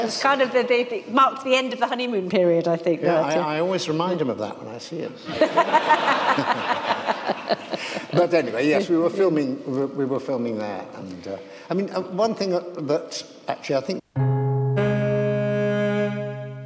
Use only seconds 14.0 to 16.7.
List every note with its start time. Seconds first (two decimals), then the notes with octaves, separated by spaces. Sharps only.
14.16 C3 G#4
14.77 G#3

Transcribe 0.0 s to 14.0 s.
was kind of the, marked the end of the honeymoon period, I think. Yeah. I, I always remind him of that when I see it. but anyway, yes, we were filming. we were- filming there, and uh, I mean, uh, one thing that, actually I think